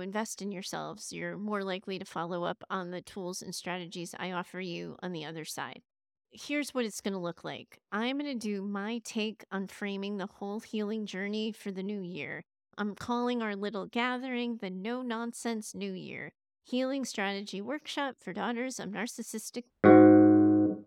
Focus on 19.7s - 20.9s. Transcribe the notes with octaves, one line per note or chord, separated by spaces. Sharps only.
G#2 F#4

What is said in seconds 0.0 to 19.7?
invest in yourselves, you're more likely to follow up on the tools and strategies I offer you on the other side here's what it's going to look like I'm going to do my take on framing the whole healing journey for the new year. I'm calling our little gathering the No Nonsense New Year Healing Strategy Workshop for Daughters of Narcissistic